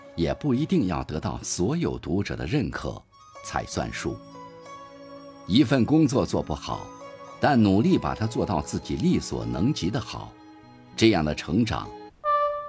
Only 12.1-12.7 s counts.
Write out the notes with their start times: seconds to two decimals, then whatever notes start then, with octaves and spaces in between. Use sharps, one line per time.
12.24 D5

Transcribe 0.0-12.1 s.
也不一定要得到所有读者的认可才算数。一份工作做不好，但努力把它做到自己力所能及的好，这样的成长